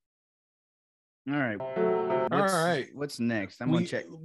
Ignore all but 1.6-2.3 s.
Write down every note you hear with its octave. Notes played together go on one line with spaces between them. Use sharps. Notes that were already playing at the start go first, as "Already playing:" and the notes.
Already playing: C3
F#3 A3
C3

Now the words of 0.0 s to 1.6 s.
All right.